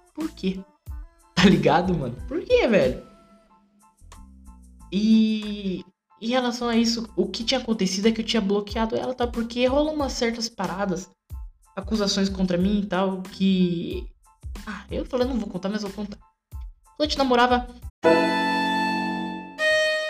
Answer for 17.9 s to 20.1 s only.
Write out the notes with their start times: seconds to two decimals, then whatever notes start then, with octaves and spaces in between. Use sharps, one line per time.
18.04 F#1 E4 B4 A5
19.59 D#5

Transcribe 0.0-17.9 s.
Por quê? Tá ligado, mano? Por quê, velho? E. Em relação a isso, o que tinha acontecido é que eu tinha bloqueado ela, tá? Porque rolou umas certas paradas acusações contra mim e tal, que. Ah, eu falei, não vou contar, mas vou contar. Quando a gente namorava,